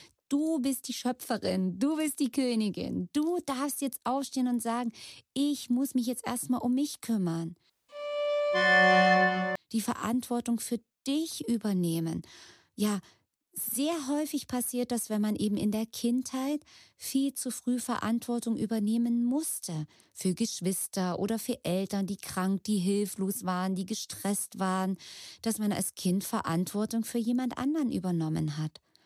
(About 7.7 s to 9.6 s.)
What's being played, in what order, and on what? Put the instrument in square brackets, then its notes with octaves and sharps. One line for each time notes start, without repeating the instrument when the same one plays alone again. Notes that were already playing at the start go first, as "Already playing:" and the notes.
[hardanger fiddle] D5
[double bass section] F#3 [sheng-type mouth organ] F#4 C6 [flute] A6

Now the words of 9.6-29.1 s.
die Verantwortung für dich übernehmen. Ja, sehr häufig passiert das, wenn man eben in der Kindheit viel zu früh Verantwortung übernehmen musste. Für Geschwister oder für Eltern, die krank, die hilflos waren, die gestresst waren, dass man als Kind Verantwortung für jemand anderen übernommen hat.